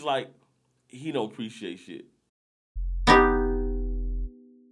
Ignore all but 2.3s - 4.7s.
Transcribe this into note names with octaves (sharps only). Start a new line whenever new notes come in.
F1
B3 D#4 G4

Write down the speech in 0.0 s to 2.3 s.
like, he don't appreciate shit.